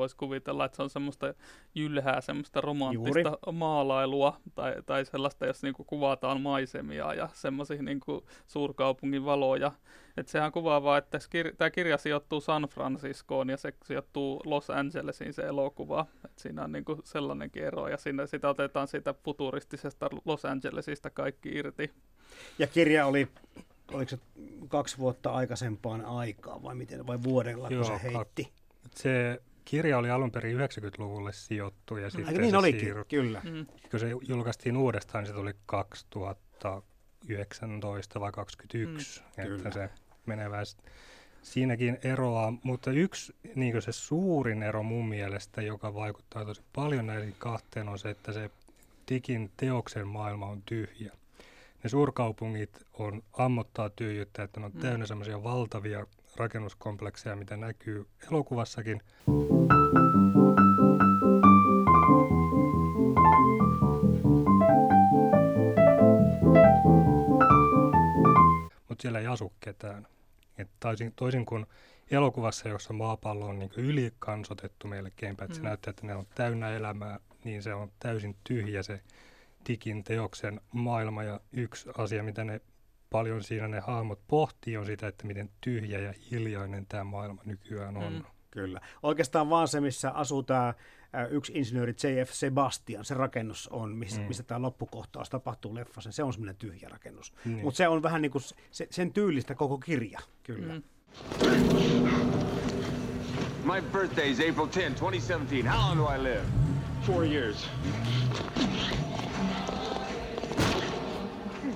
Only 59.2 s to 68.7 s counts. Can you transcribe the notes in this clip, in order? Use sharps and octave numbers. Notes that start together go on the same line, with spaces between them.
D2
C3 E3 C4
D2 E6
C3 E3 C4 E6
G2
D3 G3 C4
G2 E6
D3 G3 C4
G2 E6
G3 C4
G2 D6
G3 C4
E2 C6
D6
C6
D3 C4
E2
D3 C4
E2
C3 A3
E2 C6
A5
C6
C3 A3
E1 D6
D2 D3
E1
D2 D3
G2 C6
E5
D3 A3 C4 G5
G2 G5
D3 A3 C4
A1 D5
A2 A3 C4
A1 E5
D5
A2 A3 C4 E5
E1
E2 E3 A3 C4
E5
E1 G5
E2 E3 A3 C4
D2
D3 C4
E6
D2 D6
D3 C4
E2 A5
C3 E3 A3 C4
D6
E2 C6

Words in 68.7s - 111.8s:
mutta siellä ei asu ketään. Et toisin, toisin kuin elokuvassa, jossa maapallo on niin ylikansotettu melkeinpä, että mm. se näyttää, että ne on täynnä elämää, niin se on täysin tyhjä se Digin teoksen maailma. Ja yksi asia, mitä ne paljon siinä ne hahmot pohtii, on sitä, että miten tyhjä ja hiljainen tämä maailma nykyään on. Mm. Kyllä. Oikeastaan vaan se, missä asuu tämä yksi insinööri J.F. Sebastian, se rakennus on, missä, mm. missä tämä loppukohtaus tapahtuu leffassa, se on semmoinen tyhjä rakennus. Mm. Mutta se on vähän niin kuin se, sen tyylistä koko kirja, kyllä. Mm. My birthday is April 10, 2017. How long do I live? Four years.